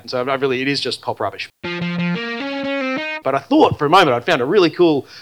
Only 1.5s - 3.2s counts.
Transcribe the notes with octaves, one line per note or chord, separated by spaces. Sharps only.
F3
F3
F3
A#3
C#4
C#4
C4
D#4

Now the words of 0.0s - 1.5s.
And so I really, it is just pop rubbish.